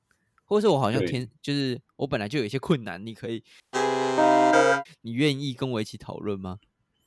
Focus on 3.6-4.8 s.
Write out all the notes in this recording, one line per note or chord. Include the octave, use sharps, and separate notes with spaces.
C3 G#4 B4
D#4 F5 B5
C#3 A#4 C5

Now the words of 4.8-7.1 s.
你愿意跟我一起讨论吗？